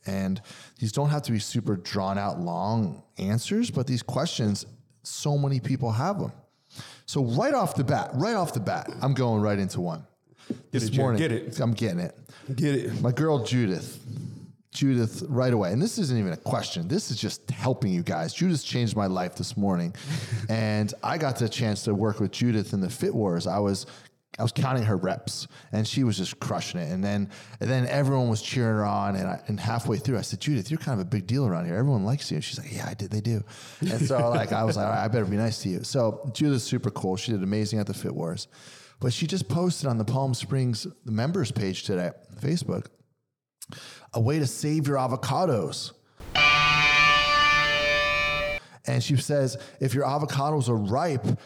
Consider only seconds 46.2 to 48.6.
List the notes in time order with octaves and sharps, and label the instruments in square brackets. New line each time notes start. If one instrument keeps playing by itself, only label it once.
[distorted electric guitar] D5 F#5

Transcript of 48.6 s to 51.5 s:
And she says, if your avocados are ripe